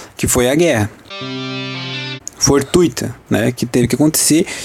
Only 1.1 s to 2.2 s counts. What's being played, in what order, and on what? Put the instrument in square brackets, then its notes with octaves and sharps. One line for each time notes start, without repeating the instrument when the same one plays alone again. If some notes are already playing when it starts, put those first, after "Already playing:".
Already playing: [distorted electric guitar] G3
[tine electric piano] C3
[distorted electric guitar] F3
D4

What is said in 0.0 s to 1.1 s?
que foi a guerra